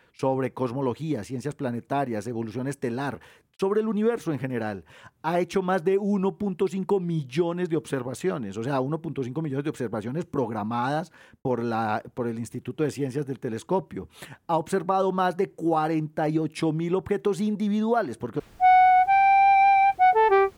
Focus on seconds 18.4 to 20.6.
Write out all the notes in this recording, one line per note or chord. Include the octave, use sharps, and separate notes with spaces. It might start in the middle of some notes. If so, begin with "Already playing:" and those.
F#5
G5
F#5
A4
G4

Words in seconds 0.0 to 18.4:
sobre cosmología, ciencias planetarias, evolución estelar, sobre el universo en general. Ha hecho más de 1.5 millones de observaciones, o sea, 1.5 millones de observaciones programadas por, la, por el Instituto de Ciencias del Telescopio. Ha observado más de 48 mil objetos individuales, porque